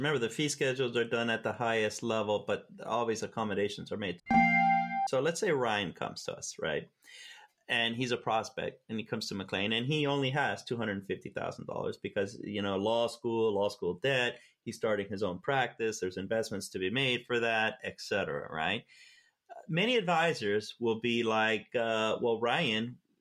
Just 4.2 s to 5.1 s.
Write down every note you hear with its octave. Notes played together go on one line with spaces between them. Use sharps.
F3 A#3 F5 G5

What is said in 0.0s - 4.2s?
Remember, the fee schedules are done at the highest level, but always accommodations are made.